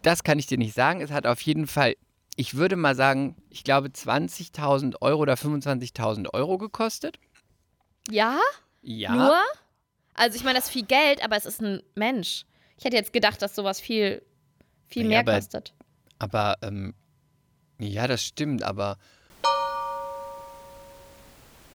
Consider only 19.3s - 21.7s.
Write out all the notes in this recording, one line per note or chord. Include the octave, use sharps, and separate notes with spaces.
C#5 A#5 D6